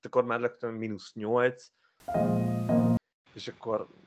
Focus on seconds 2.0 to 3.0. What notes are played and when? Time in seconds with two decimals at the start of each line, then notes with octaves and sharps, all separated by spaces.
2.08 F5
2.14 A#2 F3 G#3 D#5
2.69 A#2 F3 A#3 D#5